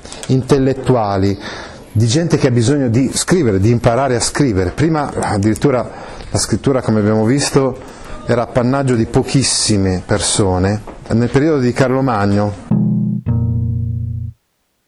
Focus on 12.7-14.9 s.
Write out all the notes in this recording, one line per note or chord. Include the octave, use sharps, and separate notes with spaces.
B2 D#3 F3 G#3
F1 A#2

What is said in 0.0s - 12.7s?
intellettuali, di gente che ha bisogno di scrivere, di imparare a scrivere. Prima addirittura la scrittura, come abbiamo visto, era appannaggio di pochissime persone. Nel periodo di Carlo Magno,